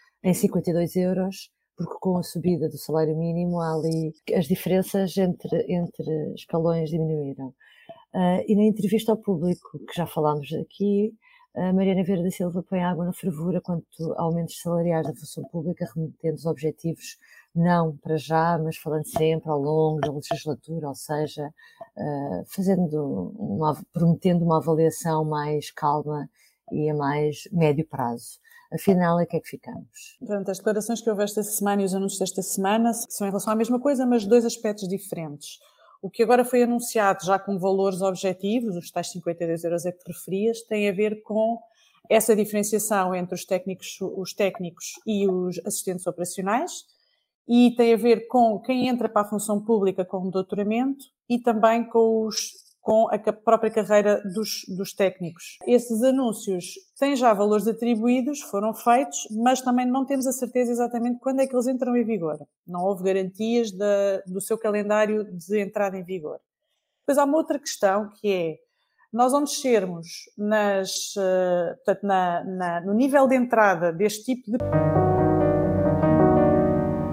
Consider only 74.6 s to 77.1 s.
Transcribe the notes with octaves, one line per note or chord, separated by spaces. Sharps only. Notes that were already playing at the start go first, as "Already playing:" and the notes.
Already playing: G1 D4
D3 D#3 D#4
G1 F#3 F#4
G1 D#3 D#4
D3 D4
F#2 D4
D4
D3 D#3 D#4
D#3 D#4
D#2
F#3 F#4
D#2
D4
F#3
D3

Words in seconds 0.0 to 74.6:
em 52 euros, porque com a subida do salário mínimo há ali as diferenças entre, entre escalões diminuíram. Uh, e na entrevista ao público, que já falámos aqui, a Mariana Vieira da Silva põe água na fervura quanto a aumentos salariais da função pública, remetendo os objetivos não para já, mas falando sempre ao longo da legislatura, ou seja, uh, fazendo uma, prometendo uma avaliação mais calma e a mais médio prazo. Afinal, é que é que ficamos? Portanto, as declarações que houve esta semana e os anúncios desta semana são em relação à mesma coisa, mas dois aspectos diferentes. O que agora foi anunciado já com valores objetivos, os tais 52 euros a que te referias, tem a ver com essa diferenciação entre os técnicos, os técnicos e os assistentes operacionais e tem a ver com quem entra para a função pública com doutoramento e também com os com a própria carreira dos, dos técnicos. Esses anúncios têm já valores atribuídos, foram feitos, mas também não temos a certeza exatamente quando é que eles entram em vigor. Não houve garantias de, do seu calendário de entrada em vigor. Depois há uma outra questão que é, nós ao descermos nas, eh, portanto, na, na, no nível de entrada deste tipo de